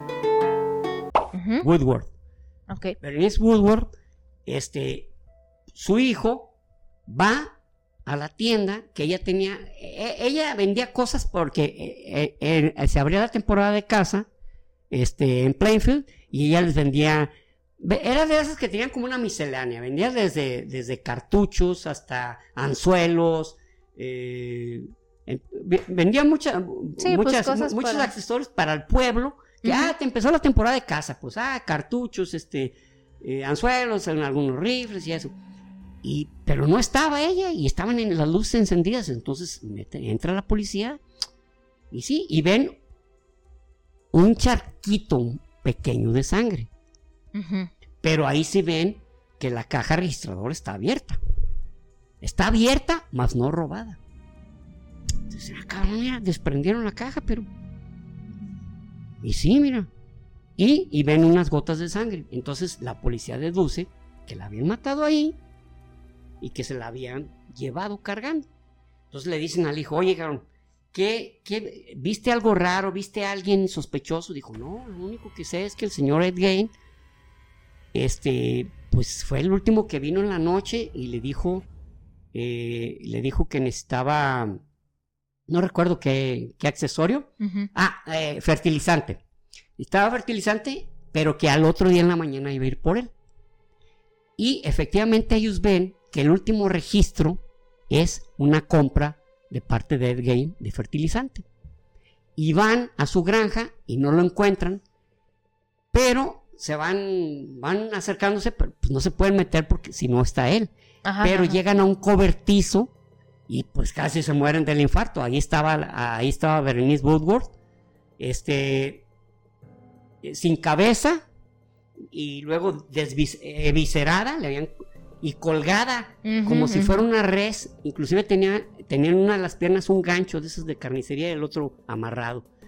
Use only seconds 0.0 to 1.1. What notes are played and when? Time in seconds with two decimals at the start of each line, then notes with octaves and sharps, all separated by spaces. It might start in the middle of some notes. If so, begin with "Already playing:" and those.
Already playing: E2 D3
0.09 B4
0.23 A4
0.41 F#2 C#3
0.84 F#4